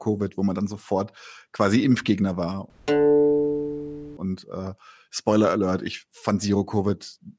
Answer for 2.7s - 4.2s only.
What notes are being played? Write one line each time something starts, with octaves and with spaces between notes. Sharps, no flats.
D3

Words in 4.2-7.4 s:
Und äh, Spoiler Alert, ich fand Zero Covid